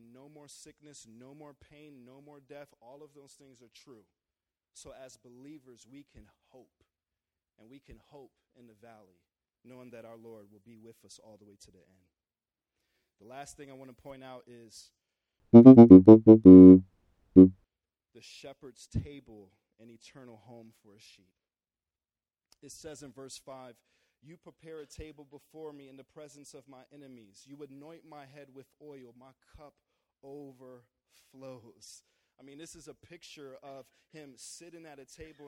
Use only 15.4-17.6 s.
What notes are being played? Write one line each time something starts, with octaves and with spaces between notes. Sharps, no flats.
A#2
C3
A#2
F#2
A2
A2
F#2
F#2